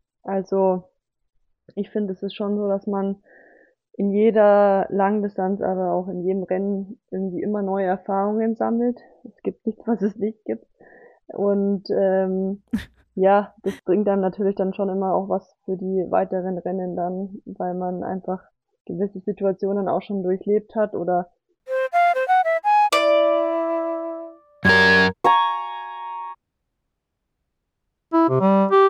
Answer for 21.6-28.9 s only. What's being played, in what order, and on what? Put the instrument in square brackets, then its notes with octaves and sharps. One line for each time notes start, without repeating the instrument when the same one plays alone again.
[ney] C5
F5
C5
F#5
E5
G#5
[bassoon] E4 [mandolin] D5
[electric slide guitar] F#2 A#4 [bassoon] G3 [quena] G#6
[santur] G#5 A#5 C#6
[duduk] E4
C3
G3
G4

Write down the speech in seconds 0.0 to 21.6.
Also ich finde, es ist schon so, dass man in jeder Langdistanz, aber auch in jedem Rennen irgendwie immer neue Erfahrungen sammelt. Es gibt nichts, was es nicht gibt. Und ähm, ja, das bringt dann natürlich dann schon immer auch was für die weiteren Rennen dann, weil man einfach gewisse Situationen auch schon durchlebt hat oder